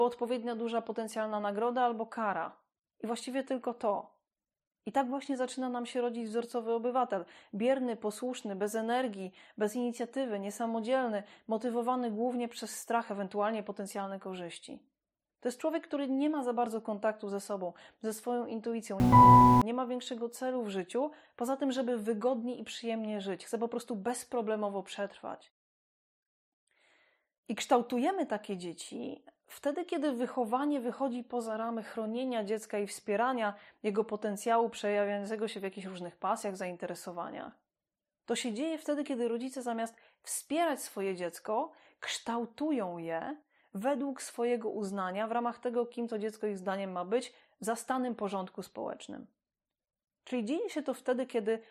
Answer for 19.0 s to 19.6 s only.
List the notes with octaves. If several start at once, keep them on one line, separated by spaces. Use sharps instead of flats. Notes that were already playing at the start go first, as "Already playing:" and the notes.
Already playing: B2 F#3
B2 B5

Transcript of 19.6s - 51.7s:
nie ma większego celu w życiu, poza tym, żeby wygodnie i przyjemnie żyć. Chce po prostu bezproblemowo przetrwać. I kształtujemy takie dzieci wtedy, kiedy wychowanie wychodzi poza ramy chronienia dziecka i wspierania jego potencjału przejawiającego się w jakichś różnych pasjach, zainteresowaniach. To się dzieje wtedy, kiedy rodzice zamiast wspierać swoje dziecko, kształtują je według swojego uznania, w ramach tego, kim to dziecko ich zdaniem ma być, w zastanym porządku społecznym. Czyli dzieje się to wtedy, kiedy